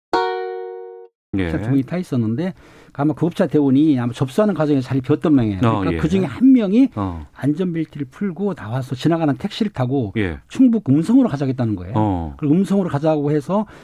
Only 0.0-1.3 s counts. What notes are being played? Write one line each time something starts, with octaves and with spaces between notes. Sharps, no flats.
F#4 A#4